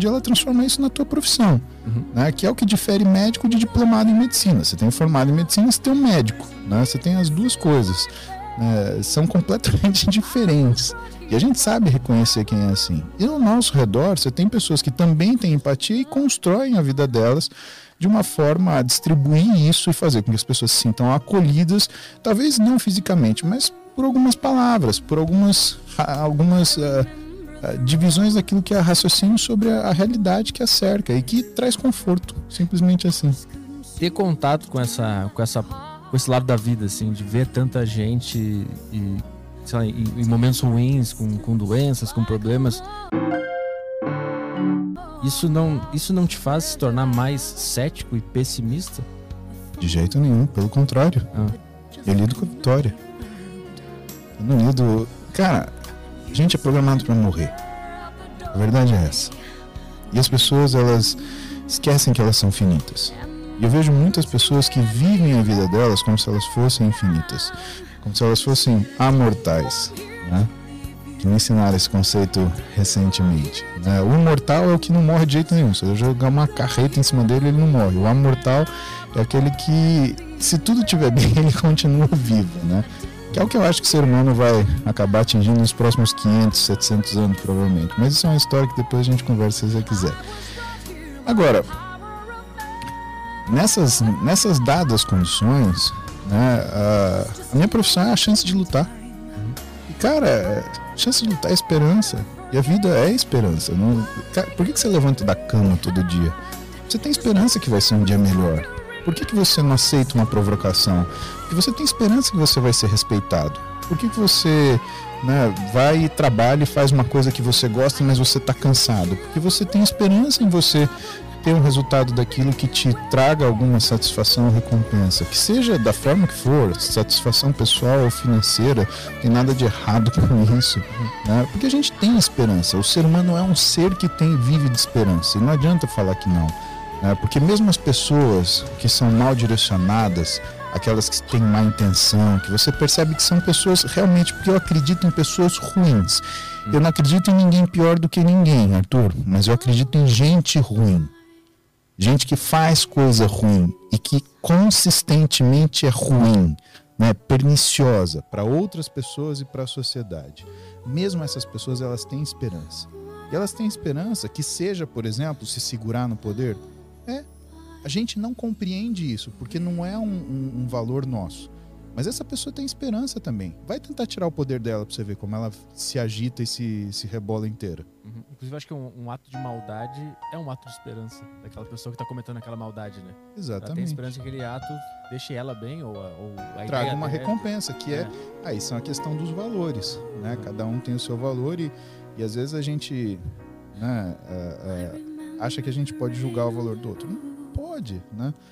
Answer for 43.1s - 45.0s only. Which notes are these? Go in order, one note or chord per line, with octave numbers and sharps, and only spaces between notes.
A2 E3 C4 D#4 C5
C5 F5 G6
A2 D3
F#3 D4 F#4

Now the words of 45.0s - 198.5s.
isso não, isso não te faz se tornar mais cético e pessimista? De jeito nenhum, pelo contrário. Eu lido com a vitória. Eu não lido. Cara, a gente é programado para morrer. A verdade é essa. E as pessoas, elas esquecem que elas são finitas. E eu vejo muitas pessoas que vivem a vida delas como se elas fossem infinitas. Como se elas fossem amortais. Né? Que me ensinaram esse conceito recentemente. né? O imortal é o que não morre de jeito nenhum. Se eu jogar uma carreta em cima dele, ele não morre. O amortal é aquele que, se tudo estiver bem, ele continua vivo, né? Que é o que eu acho que o ser humano vai acabar atingindo nos próximos 500, 700 anos, provavelmente. Mas isso é uma história que depois a gente conversa se você quiser. Agora, nessas, nessas dadas condições, né, a, minha profissão é a chance de lutar. E, cara, é- chance de lutar é esperança. E a vida é esperança. Não, cara, por que, que você levanta da cama todo dia? Você tem esperança que vai ser um dia melhor. Por que, que você não aceita uma provocação? Porque você tem esperança que você vai ser respeitado. Por que, que você né, vai e trabalha e faz uma coisa que você gosta, mas você está cansado? Porque você tem esperança em você ter um resultado daquilo que te traga alguma satisfação ou recompensa. Que seja da forma que for, satisfação pessoal ou financeira, tem nada de errado com isso. Né? Porque a gente tem esperança. O ser humano é um ser que tem vive de esperança. E não adianta falar que não. né? Porque mesmo as pessoas que são mal direcionadas, aquelas que têm má intenção, que você percebe que são pessoas realmente, porque eu acredito em pessoas ruins. Eu não acredito em ninguém pior do que ninguém, Arthur, mas eu acredito em gente ruim. Gente que faz coisa ruim e que consistentemente é ruim, né, perniciosa para outras pessoas e para a sociedade. Mesmo essas pessoas, elas têm esperança. E elas têm esperança que seja, por exemplo, se segurar no poder. É, a gente não compreende isso, porque não é um, um- um valor nosso. Mas essa pessoa tem esperança também. Vai tentar tirar o poder dela pra você ver como ela se agita e se, se rebola inteira. Uhum. Inclusive, eu acho que um, um ato de maldade é um ato de esperança daquela pessoa que tá cometendo aquela maldade, né? Ela tem Exatamente. esperança que aquele ato deixe ela bem ou, a- ou a Traga uma dela. recompensa, que é. Aí são a questão dos valores. Né? Cada um tem o seu valor e, e às vezes a gente né, é, é, acha que a gente pode julgar o valor do outro. Não pode, né?